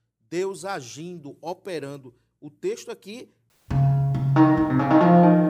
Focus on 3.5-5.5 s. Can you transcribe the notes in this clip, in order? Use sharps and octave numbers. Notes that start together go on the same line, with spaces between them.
C#3
C#3
D#3
D#3
C3
C#3
D#3
F3
D#3